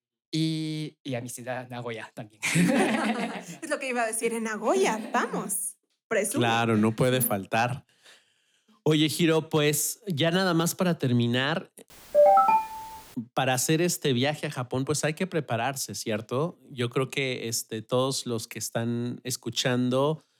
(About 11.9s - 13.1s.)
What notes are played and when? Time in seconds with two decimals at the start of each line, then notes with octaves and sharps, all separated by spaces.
12.15 D5
12.26 G5
12.37 E6
12.48 A5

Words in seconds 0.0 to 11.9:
Y, y a mi ciudad, Nagoya, también. Es lo que iba a decir en Nagoya. Vamos. Presume. Claro, no puede faltar. Oye, Giro, pues ya nada más para terminar,